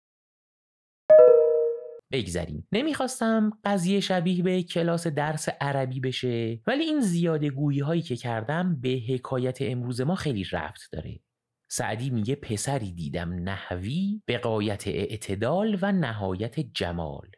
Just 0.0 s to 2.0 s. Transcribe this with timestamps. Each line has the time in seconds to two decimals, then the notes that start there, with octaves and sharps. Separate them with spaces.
1.10 D#5
1.19 B4
1.28 A#4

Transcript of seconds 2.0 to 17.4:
بگذریم. نمی‌خواستم قضیه شبیه به کلاس درس عربی بشه ولی این زیاده گویی هایی که کردم به حکایت امروز ما خیلی ربط داره. سعدی میگه پسری دیدم نحوی به قایت اعتدال و نهایت جمال.